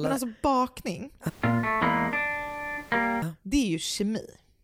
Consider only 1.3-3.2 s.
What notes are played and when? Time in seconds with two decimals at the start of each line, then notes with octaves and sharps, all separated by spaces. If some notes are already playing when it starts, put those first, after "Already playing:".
1.43 A#2 F4
1.63 A3
1.81 E2 E3 G#3 A#3 B3
2.13 D4
2.92 G3 A#3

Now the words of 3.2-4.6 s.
det är ju kemi.